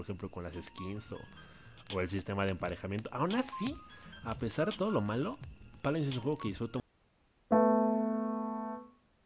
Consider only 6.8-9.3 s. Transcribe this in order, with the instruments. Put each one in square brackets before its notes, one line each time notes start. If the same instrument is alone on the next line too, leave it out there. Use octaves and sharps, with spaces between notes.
[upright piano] A3 B3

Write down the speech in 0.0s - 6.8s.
ejemplo, con las skins o o el sistema de emparejamiento. Aún así, a pesar de todo lo malo, Paladins es un juego que disfruto